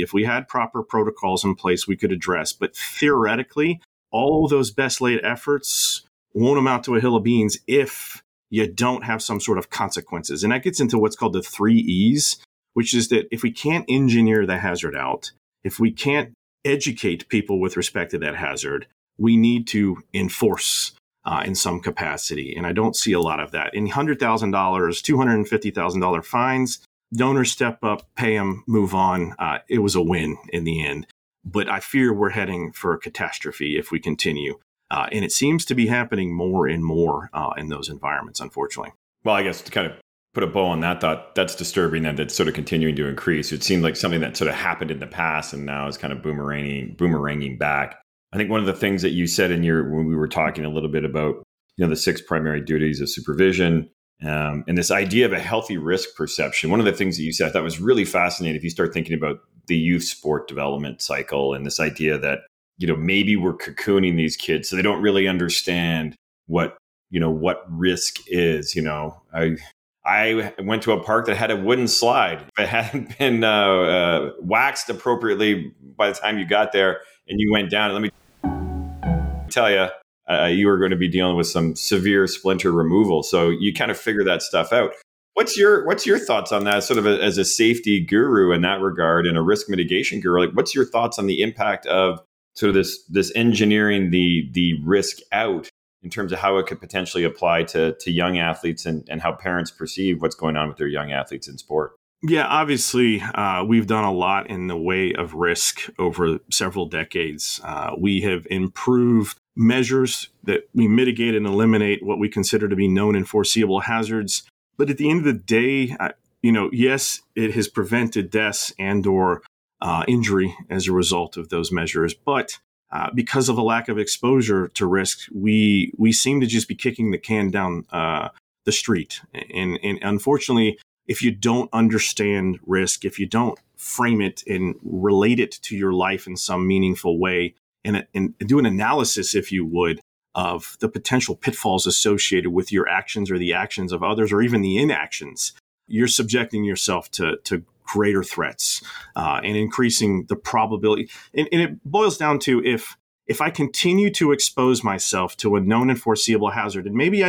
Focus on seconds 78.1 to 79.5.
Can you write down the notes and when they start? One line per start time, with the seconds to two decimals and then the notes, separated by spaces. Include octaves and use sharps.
78.44 D#2 C#3 F#3 C#4 F#5
79.03 C#2 C#3 E3 F#5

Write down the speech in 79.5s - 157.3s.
tell you uh, you are going to be dealing with some severe splinter removal. So you kind of figure that stuff out. What's your what's your thoughts on that? Sort of a, as a safety guru in that regard, and a risk mitigation guru. Like, what's your thoughts on the impact of sort of this this engineering the the risk out in terms of how it could potentially apply to to young athletes and and how parents perceive what's going on with their young athletes in sport? Yeah, obviously, uh, we've done a lot in the way of risk over several decades. Uh, we have improved measures that we mitigate and eliminate what we consider to be known and foreseeable hazards but at the end of the day, I, you know, yes, it has prevented deaths and or uh, injury as a result of those measures, but uh, because of a lack of exposure to risk, we we seem to just be kicking the can down uh, the street. And, and unfortunately, if you don't understand risk, if you don't frame it and relate it to your life in some meaningful way, and, and do an analysis, if you would, of the potential pitfalls associated with your actions or the actions of others or even the inactions, you're subjecting yourself to, to greater threats uh, and increasing the probability. And, and it boils down to if if I continue to expose myself to a known and foreseeable hazard, and maybe I